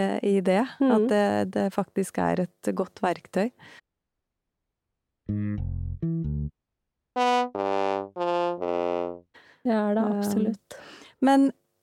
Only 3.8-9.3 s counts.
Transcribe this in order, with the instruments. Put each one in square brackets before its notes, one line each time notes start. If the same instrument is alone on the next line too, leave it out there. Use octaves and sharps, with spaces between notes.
[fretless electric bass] G#2
F1
E3
D2
[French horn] B3
G2
F3
F2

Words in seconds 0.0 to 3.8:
i det. Mm. At det, det faktisk er et godt verktøy.